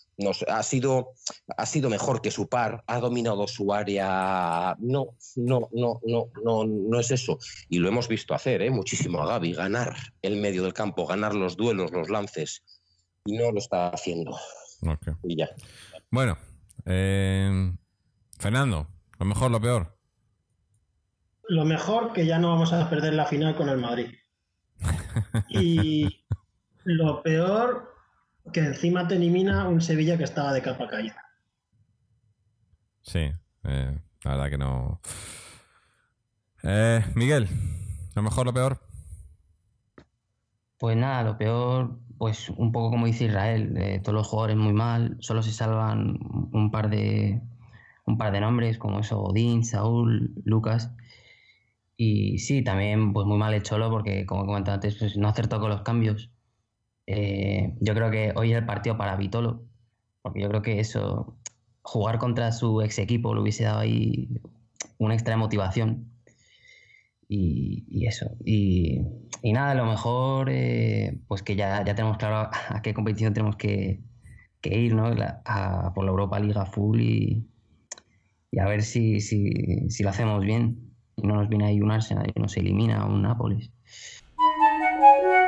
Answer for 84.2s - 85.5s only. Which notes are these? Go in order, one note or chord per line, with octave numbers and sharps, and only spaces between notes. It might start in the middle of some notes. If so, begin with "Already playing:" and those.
D#4 B5
D#4 A5
D#4 F#5
C#5 G#5
F#4
F#5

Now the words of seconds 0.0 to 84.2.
nos ha sido, ha sido mejor que su par, ha dominado su área. No, no, no, no, no, no es eso. Y lo hemos visto hacer, ¿eh? muchísimo a Gaby, ganar el medio del campo, ganar los duelos, los lances. Y no lo está haciendo. Y ya. Bueno, eh, Fernando, lo mejor, lo peor. Lo mejor que ya no vamos a perder la final con el Madrid. y lo peor que encima te elimina un Sevilla que estaba de capa caída. Sí, eh, la verdad que no. Eh, Miguel, lo mejor, lo peor. Pues nada, lo peor, pues un poco como dice Israel, eh, todos los jugadores muy mal, solo se salvan un par de un par de nombres como eso, Odín, Saúl, Lucas. Y sí, también pues muy mal el Cholo porque como he comentado antes, pues no acertó con los cambios. Eh, yo creo que hoy es el partido para Vitolo, porque yo creo que eso, jugar contra su ex equipo le hubiese dado ahí una extra motivación. Y eso. Y, y nada, a lo mejor, eh, pues que ya, ya tenemos claro a, qué competición tenemos que, ir, ¿no? a, por la Europa Liga Full y, y a ver si, si, si, lo hacemos bien. Y no nos viene ahí un Arsenal y nos elimina un Nápoles.